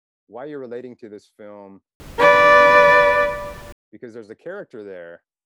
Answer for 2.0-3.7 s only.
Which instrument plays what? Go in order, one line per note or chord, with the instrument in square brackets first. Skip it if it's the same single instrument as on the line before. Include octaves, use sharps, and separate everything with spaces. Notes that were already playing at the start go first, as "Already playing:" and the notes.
[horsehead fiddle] B4 D5